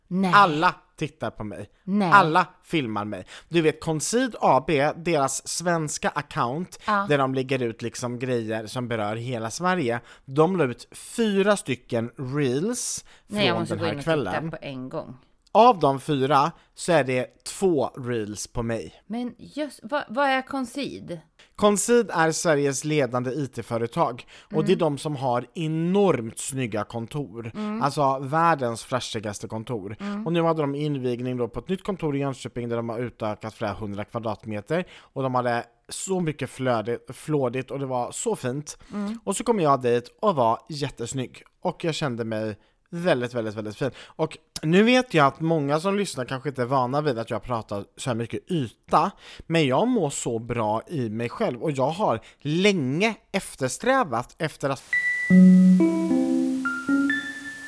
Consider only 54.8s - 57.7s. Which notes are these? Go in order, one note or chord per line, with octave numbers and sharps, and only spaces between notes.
B6
F#3
E4
C4
F6
C#4
A6